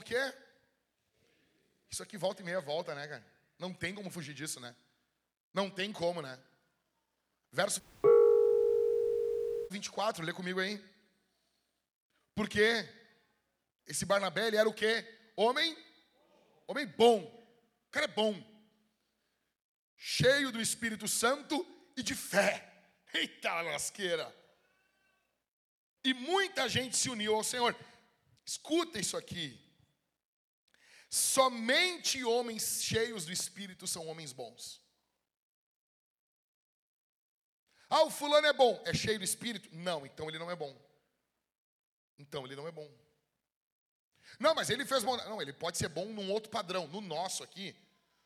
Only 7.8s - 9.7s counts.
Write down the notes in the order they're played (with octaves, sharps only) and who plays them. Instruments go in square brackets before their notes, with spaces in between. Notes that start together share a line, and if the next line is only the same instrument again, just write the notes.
[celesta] G#4 A#4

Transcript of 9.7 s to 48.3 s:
24, lê comigo aí. Porque esse Barnabé, ele era o quê? Homem? Homem bom. O cara é bom cheio do Espírito Santo e de fé. Eita lasqueira! E muita gente se uniu ao Senhor. Escuta isso aqui. Somente homens cheios do Espírito são homens bons. Ah, o fulano é bom, é cheio do Espírito? Não, então ele não é bom. Então ele não é bom. Não, mas ele fez bom. Não, ele pode ser bom num outro padrão. No nosso aqui,